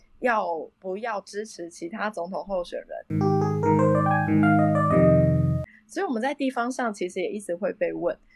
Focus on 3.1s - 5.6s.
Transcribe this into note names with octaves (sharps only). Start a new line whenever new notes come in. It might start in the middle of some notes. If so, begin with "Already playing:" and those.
Already playing: G#2 D#3
G4
G#4
G#2 D#3 A#4
C5
D5
G5
G#5
G#2 D#3
F5
D#5
D5
F2 C3 D#3 D#5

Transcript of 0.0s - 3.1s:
要不要支持其他总统候选人，